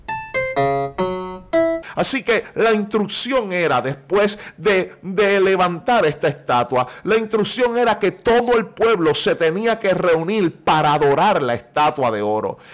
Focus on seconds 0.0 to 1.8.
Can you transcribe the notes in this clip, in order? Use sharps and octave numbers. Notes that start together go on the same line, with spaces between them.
A5
C5
C#3
F#3
E4